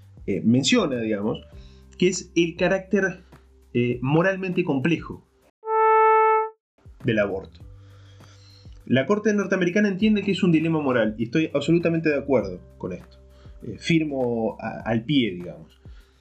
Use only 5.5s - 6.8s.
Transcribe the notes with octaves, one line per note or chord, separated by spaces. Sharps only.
A4